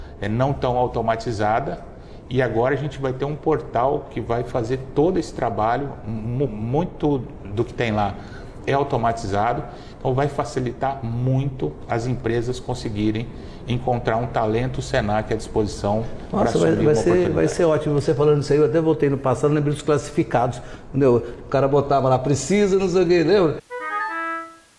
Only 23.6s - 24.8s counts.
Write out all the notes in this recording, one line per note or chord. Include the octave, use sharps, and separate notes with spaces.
B4
D#4
G#4
A5
E4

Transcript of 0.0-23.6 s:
é, não tão automatizada e agora a gente vai ter um portal que vai fazer todo esse trabalho, mu- muito do que tem lá é automatizado, então vai facilitar muito as empresas conseguirem encontrar um talento Senac à disposição para vai, assumir vai uma ser, vai ser ótimo você falando isso aí. Eu até voltei no passado, lembrei dos classificados. Entendeu? O cara botava lá, precisa, não sei o que, lembra?